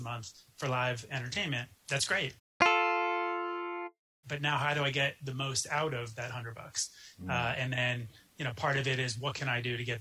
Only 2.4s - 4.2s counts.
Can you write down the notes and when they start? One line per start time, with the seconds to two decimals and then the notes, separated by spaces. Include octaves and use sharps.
2.62 F4 A4